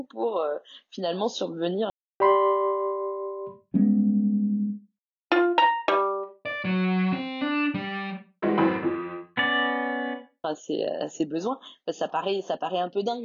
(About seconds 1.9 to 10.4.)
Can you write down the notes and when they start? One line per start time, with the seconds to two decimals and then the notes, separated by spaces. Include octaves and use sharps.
2.20 G4 D5 B5 C6
3.74 G3 G#3 B3 C#4
5.32 F4
5.58 A#5
5.88 G3
6.45 D5
6.65 F#3
7.12 C4
7.41 D4
7.74 G3
8.42 E3 G3 G#3 C4 F#4
8.58 F#2 A2 E3 C4 B5
8.83 F2 F3
9.37 B3 C#4 D5